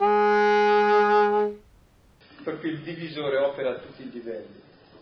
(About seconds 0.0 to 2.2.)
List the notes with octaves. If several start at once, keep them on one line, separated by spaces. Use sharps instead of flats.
G#3 G#4